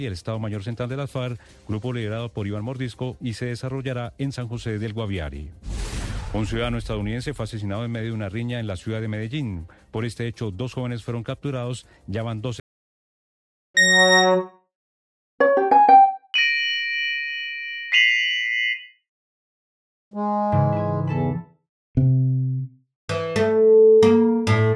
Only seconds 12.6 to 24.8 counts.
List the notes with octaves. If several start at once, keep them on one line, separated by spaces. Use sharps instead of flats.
F#3 A#6
C#5
G4
G#5
G5
A#6 D7 D#7 F#7
B6 C7 D#7 F7 F#7
G#3
G#2 C#3 E3
E4 G#5
E2 A4 A5 B5
C3
E3
A3
A#3
A2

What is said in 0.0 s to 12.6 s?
y el Estado Mayor Central de las FARC, grupo liderado por Iván Mordisco, y se desarrollará en San José del Guaviare. Un ciudadano estadounidense fue asesinado en medio de una riña en la ciudad de Medellín. Por este hecho, dos jóvenes fueron capturados, ya van dos